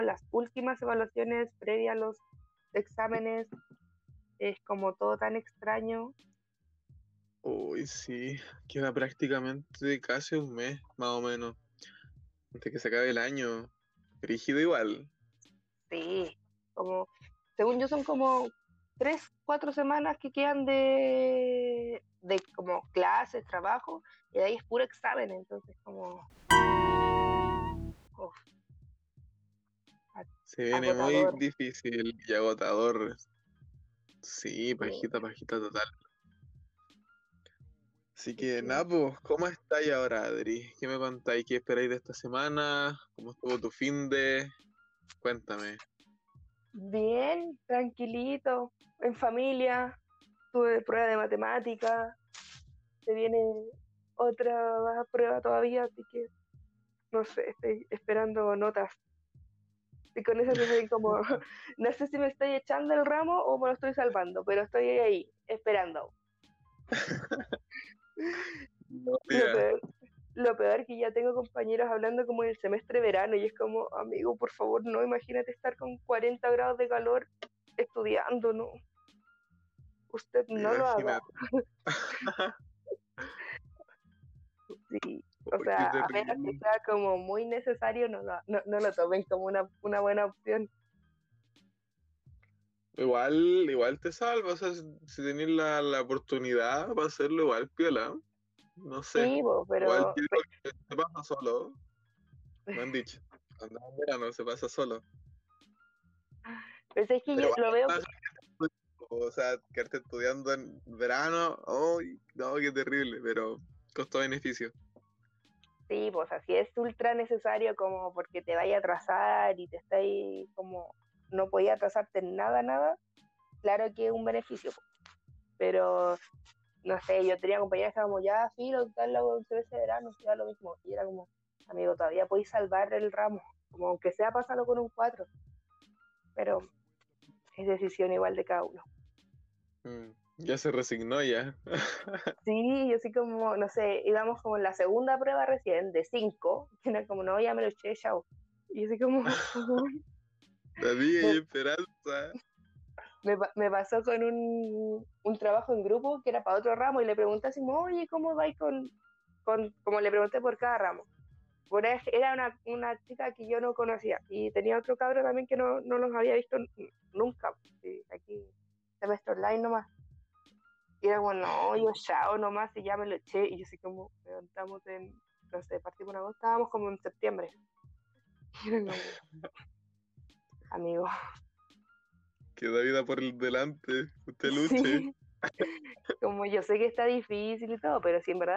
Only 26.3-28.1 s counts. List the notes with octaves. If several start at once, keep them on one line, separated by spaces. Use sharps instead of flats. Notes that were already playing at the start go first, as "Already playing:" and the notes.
D1 A#2 E3 F#4 A#5 B5 G6